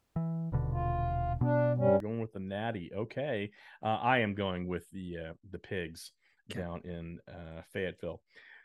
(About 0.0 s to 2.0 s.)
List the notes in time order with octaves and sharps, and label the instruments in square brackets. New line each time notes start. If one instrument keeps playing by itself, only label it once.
[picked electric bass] E3
D#1 B2 D3
[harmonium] F4
[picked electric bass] B2 B3 [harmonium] D4
[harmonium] G2 G3 C#4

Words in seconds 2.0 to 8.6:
going with the natty. Okay. Uh, I am going with the uh, the pigs Okay. down in uh, Fayetteville.